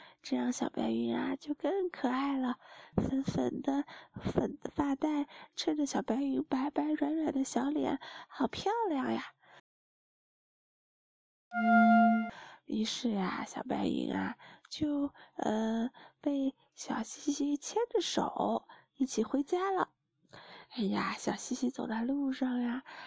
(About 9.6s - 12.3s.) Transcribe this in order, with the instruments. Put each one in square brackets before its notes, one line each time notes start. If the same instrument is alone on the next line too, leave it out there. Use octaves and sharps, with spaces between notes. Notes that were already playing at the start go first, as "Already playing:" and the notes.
[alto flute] A3 [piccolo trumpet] F5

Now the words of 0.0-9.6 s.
这样小白云啊就更可爱了。粉粉的粉的发带衬着小白云白白软软的小脸，好漂亮呀！